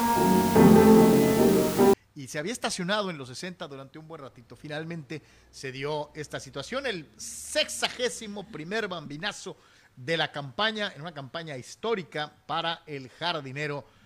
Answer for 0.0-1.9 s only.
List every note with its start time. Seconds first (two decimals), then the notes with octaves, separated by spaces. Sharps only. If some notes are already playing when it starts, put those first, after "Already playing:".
Already playing: A#3
0.15 F#2 D#3 F#3 A3
0.55 F2 D3 G3 A3 B3
0.75 A3
0.96 C#3 F#3 A#3 D#4
1.37 F#3 A#3 D#4 G4 A#4
1.77 B2 G3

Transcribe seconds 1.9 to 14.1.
Y se había estacionado en los 60 durante un buen ratito. Finalmente se dio esta situación, el sexagésimo primer bambinazo de la campaña, en una campaña histórica para el jardinero